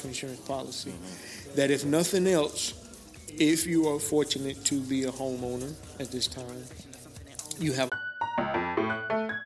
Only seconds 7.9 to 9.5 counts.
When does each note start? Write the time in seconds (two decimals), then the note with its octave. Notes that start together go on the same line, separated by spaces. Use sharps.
7.92 F#6
8.21 A#5
8.38 C#2
8.54 F2
8.77 A2
8.90 F#6
9.10 A3
9.29 G#6